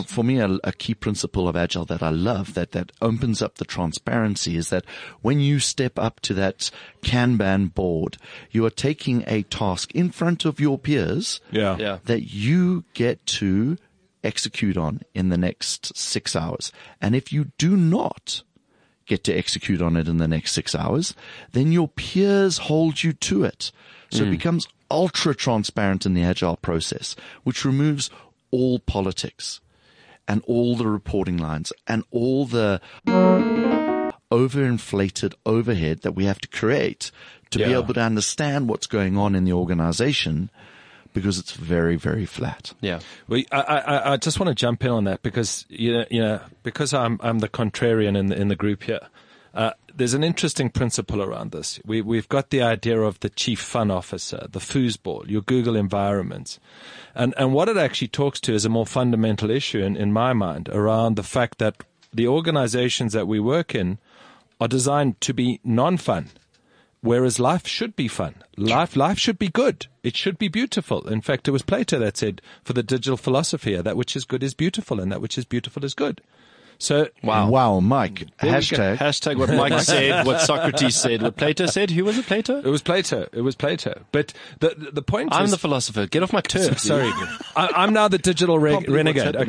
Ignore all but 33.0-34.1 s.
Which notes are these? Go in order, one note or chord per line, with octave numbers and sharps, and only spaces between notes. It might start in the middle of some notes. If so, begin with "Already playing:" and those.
F#3 A#3
A3
A#3
A3
A#3
C4
D#4
F#4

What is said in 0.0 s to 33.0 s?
And for me, a, a key principle of Agile that I love that, that opens up the transparency is that when you step up to that Kanban board, you are taking a task in front of your peers Yeah. Yeah. that you get to execute on in the next six hours. And if you do not get to execute on it in the next six hours, then your peers hold you to it. So it mm. becomes ultra transparent in the agile process, which removes all politics and all the reporting lines and all the